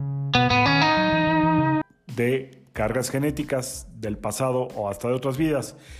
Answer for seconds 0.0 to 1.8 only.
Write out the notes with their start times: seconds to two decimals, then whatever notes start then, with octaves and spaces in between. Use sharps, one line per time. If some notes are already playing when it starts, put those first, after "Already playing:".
Already playing: C#3
0.35 B2 B3
0.50 A2 B3
0.66 D#3 C#4
0.81 D#4
0.97 F#3
1.12 E3
1.27 E3
1.43 E3
1.58 C#3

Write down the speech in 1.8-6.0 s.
de cargas genéticas del pasado o hasta de otras vidas.